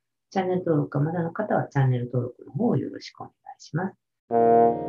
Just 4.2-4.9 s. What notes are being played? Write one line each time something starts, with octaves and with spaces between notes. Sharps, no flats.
D#2 A#2 C#3 F3 A#3 D#4